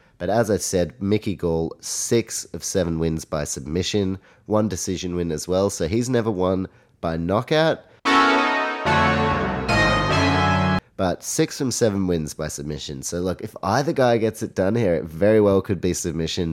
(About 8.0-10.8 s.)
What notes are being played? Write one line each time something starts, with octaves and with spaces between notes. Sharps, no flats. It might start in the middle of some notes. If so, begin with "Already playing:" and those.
B3 C#4 E4 F#4 A4 A#4
D#4
F2 D3 A3 F#4 C#5
C2
G#1 A2 F3 D#5 C6
F#2 D3 E5 G#5 C6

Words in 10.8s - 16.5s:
but six from seven wins by submission. So look, if either guy gets it done here, it very well could be submission,